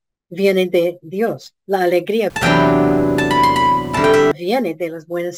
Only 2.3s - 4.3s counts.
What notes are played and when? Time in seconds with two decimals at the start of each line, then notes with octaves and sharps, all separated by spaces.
2.36 A5
2.41 E2 C3 F#3 B3 D4 G5
3.18 A5
3.31 B5
3.43 C6
3.56 B5
3.93 D3 G3 C4 E4 A5
4.04 G5
4.13 E5